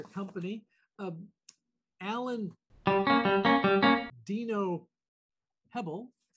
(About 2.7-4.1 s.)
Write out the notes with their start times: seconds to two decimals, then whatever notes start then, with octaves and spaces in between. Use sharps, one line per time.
2.87 G3
3.07 A#3 C#4
3.25 G3
3.45 A#3 C#4
3.64 G3
3.83 A#3 C#4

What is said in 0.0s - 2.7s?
company. Um, Alan